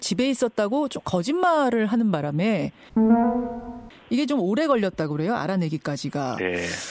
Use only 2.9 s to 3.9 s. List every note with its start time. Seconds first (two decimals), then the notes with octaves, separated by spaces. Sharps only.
2.96 A3
3.10 A#3
3.23 B3